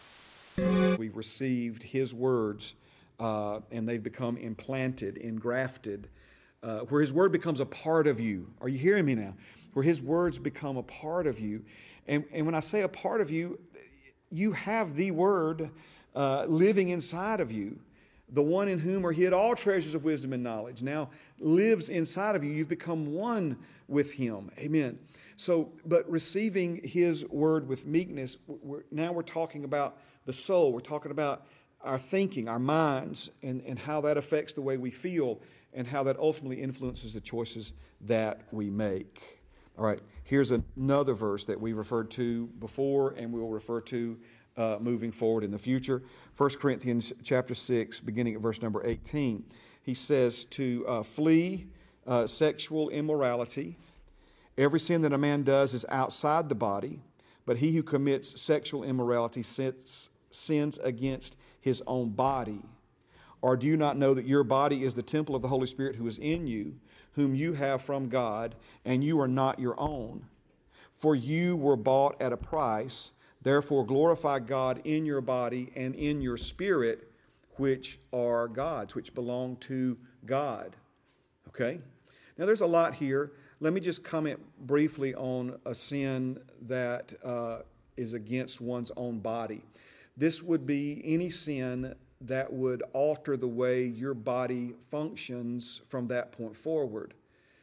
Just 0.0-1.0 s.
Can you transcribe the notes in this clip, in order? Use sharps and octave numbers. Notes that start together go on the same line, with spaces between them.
F#3 F#4 G#4 C5 D6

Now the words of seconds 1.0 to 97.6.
we've received His words uh, and they've become implanted, engrafted, uh, where His word becomes a part of you. Are you hearing me now? Where His words become a part of you. And, and when I say a part of you, you have the word uh, living inside of you the one in whom are hid all treasures of wisdom and knowledge, now lives inside of you. You've become one with him. Amen. So, but receiving his word with meekness, we're, now we're talking about the soul. We're talking about our thinking, our minds, and, and how that affects the way we feel and how that ultimately influences the choices that we make. All right, here's another verse that we referred to before and we'll refer to uh, moving forward in the future. 1 Corinthians chapter 6, beginning at verse number 18, he says to uh, flee uh, sexual immorality. Every sin that a man does is outside the body, but he who commits sexual immorality sins, sins against his own body. Or do you not know that your body is the temple of the Holy Spirit who is in you, whom you have from God, and you are not your own? For you were bought at a price. Therefore, glorify God in your body and in your spirit, which are God's, which belong to God. Okay? Now, there's a lot here. Let me just comment briefly on a sin that uh, is against one's own body. This would be any sin that would alter the way your body functions from that point forward.